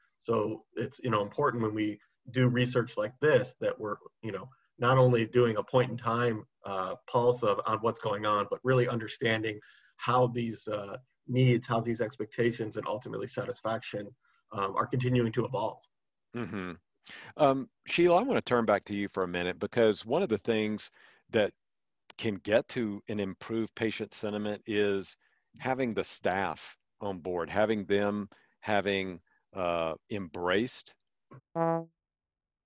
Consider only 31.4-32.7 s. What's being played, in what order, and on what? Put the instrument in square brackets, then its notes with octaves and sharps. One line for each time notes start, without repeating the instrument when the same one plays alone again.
[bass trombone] E3